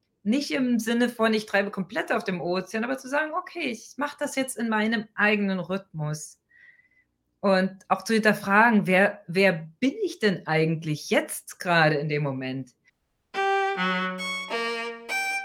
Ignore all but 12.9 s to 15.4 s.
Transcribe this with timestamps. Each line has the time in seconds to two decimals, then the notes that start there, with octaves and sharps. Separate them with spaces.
13.35 G4
13.77 F#3
14.19 C#6
14.50 A#3
15.09 G5